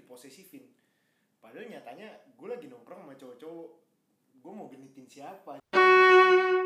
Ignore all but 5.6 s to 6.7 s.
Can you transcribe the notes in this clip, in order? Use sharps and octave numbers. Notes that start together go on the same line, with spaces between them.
F#4